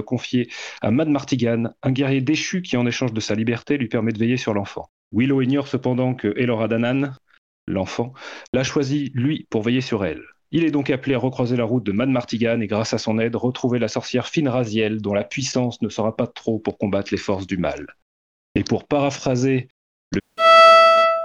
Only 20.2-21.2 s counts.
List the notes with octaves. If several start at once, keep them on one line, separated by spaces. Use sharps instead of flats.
E5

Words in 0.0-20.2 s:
confier à Mad Martigan, un guerrier déchu qui, en échange de sa liberté, lui permet de veiller sur l'enfant. Willow ignore cependant que Elora Danan, l'enfant, l'a choisi, lui, pour veiller sur elle. Il est donc appelé à recroiser la route de Mad Martigan et, grâce à son aide, retrouver la sorcière Finn Raziel, dont la puissance ne sera pas trop pour combattre les forces du mal. Et pour paraphraser le